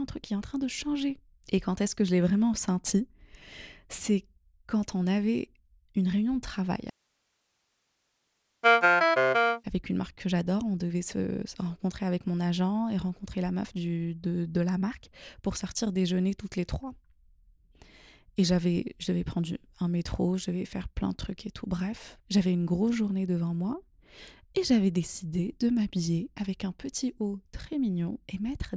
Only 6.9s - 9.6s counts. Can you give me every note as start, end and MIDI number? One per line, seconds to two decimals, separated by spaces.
8.65 8.75 58
8.82 8.98 53
9.01 9.13 64
9.16 9.33 48
9.35 9.51 58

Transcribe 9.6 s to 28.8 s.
avec une marque que j'adore. On devait se, rencontrer avec mon agent et rencontrer la meuf de, de, la marque pour sortir déjeuner toutes les trois. Et j'avais, je devais prendre un métro, je devais faire plein de trucs et tout. Bref, j'avais une grosse journée devant moi et j'avais décidé de m'habiller avec un petit haut très mignon et mettre